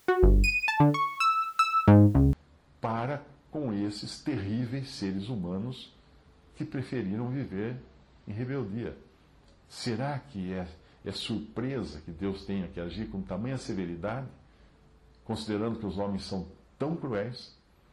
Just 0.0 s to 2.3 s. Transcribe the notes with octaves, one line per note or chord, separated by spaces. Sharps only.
F#4
G1
D#7
A5
D3
C#6
E6
E6
G#2
C#2